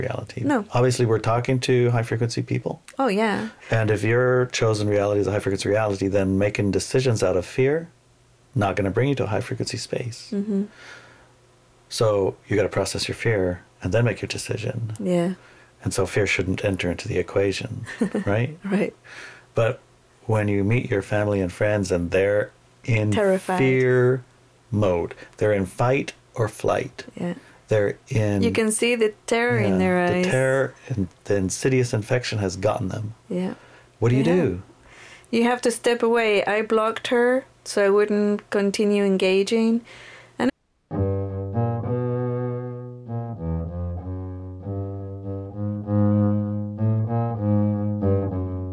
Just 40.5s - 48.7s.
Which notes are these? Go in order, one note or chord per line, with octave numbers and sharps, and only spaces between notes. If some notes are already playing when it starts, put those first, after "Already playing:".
G2
A#2
B2
A#2
E2
F2
F#2
G2
G2
G#2
G#2
A2
A#2
G#2
G2
F#2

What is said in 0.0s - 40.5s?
reality. No. Obviously, we're talking to high frequency people, Oh, yeah. and if your chosen reality is a high frequency reality, then making decisions out of fear not going to bring you to a high frequency space. hmm So you got to process your fear and then make your decision. Yeah. And so fear shouldn't enter into the equation, right? Right. But when you meet your family and friends and they're in Terrified. fear mode, they're in fight or flight. Yeah. They're in. You can see the terror in yeah, their eyes. The terror and the insidious infection has gotten them. Yeah. What do you do? You have to step away. I blocked her so I wouldn't continue engaging. And